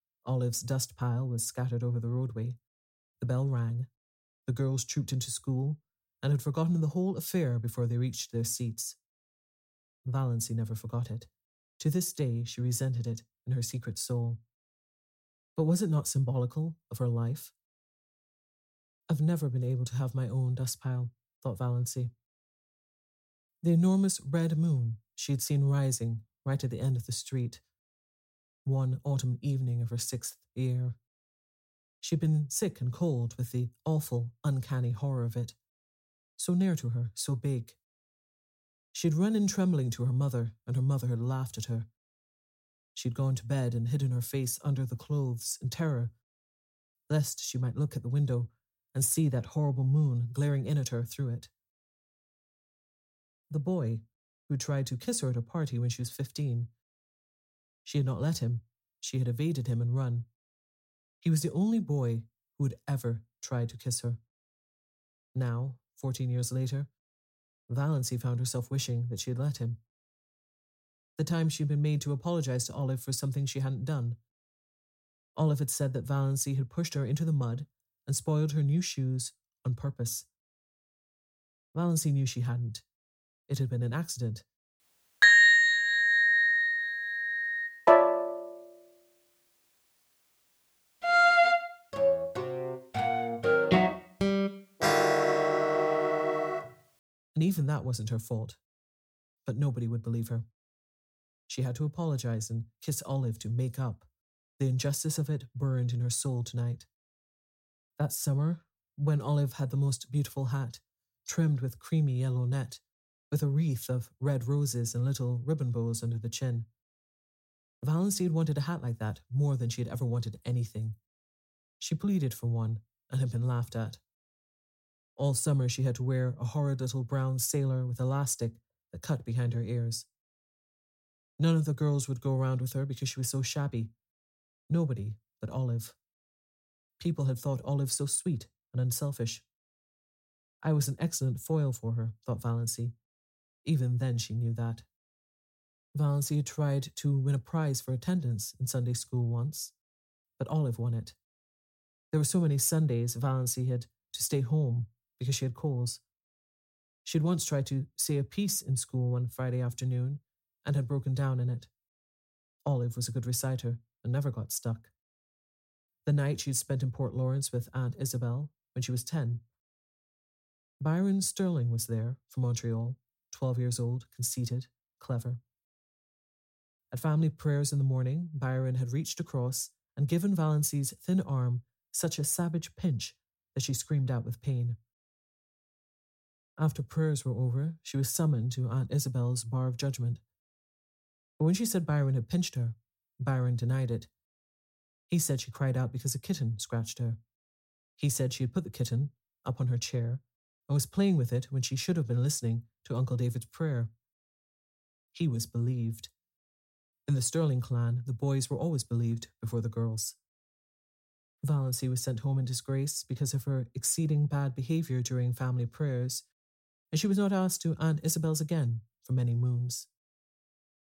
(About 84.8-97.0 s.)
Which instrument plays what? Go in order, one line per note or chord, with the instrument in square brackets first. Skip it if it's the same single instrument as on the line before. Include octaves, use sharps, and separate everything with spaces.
[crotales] G#6 A#6
[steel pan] F4 C#5 D5 E5 A5 B5
[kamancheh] F5
[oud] E2 C#5
C3 F#4
[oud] A#2 A#3 [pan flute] F#5
[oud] D#3 F#3 C4 [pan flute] A#4
[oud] E2 D#4 [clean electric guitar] F#3 F#4 [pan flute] E5
[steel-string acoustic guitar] G3
[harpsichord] D3 G3 F4 [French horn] D#3 [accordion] F#4 E5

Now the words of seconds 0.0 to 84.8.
Olive's dust pile was scattered over the roadway. The bell rang. The girls trooped into school and had forgotten the whole affair before they reached their seats. Valancy never forgot it. To this day, she resented it in her secret soul. But was it not symbolical of her life? I've never been able to have my own dust pile, thought Valancy. The enormous red moon she had seen rising right at the end of the street, one autumn evening of her sixth year. She'd been sick and cold with the awful, uncanny horror of it. So near to her, so big. She'd run in trembling to her mother, and her mother had laughed at her. She'd gone to bed and hidden her face under the clothes in terror, lest she might look at the window and see that horrible moon glaring in at her through it. The boy, who tried to kiss her at a party when she was fifteen, she had not let him, she had evaded him and run. He was the only boy who had ever tried to kiss her. Now, fourteen years later, Valancy found herself wishing that she had let him the time she'd been made to apologize to Olive for something she hadn't done. Olive had said that Valancy had pushed her into the mud and spoiled her new shoes on purpose. Valancy knew she hadn't. It had been an accident,